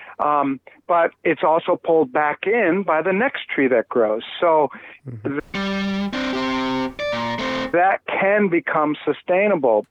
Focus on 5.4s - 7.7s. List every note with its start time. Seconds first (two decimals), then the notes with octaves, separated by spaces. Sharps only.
5.55 G3
6.13 C4 D4
6.33 C4 G4
7.00 D5
7.12 A#2
7.39 A3 C4